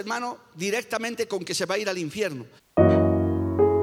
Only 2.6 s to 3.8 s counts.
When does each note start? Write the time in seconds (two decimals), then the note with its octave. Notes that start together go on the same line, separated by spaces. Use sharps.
2.77 F#2 E3 A#3 C#4 F#4 D#5
3.59 G#4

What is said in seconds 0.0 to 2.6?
hermano, directamente con que se va a ir al infierno.